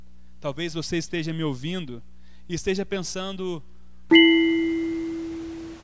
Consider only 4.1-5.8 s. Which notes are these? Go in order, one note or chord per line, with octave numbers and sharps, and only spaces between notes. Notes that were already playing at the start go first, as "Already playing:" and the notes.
E4 B6 C7 F#7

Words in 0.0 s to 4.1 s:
Talvez você esteja me ouvindo e esteja pensando: